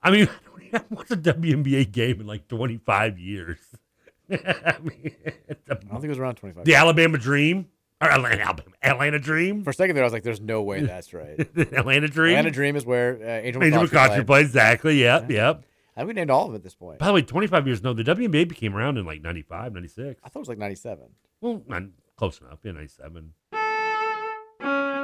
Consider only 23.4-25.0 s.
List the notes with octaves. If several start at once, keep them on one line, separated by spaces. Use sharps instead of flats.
A4
C#4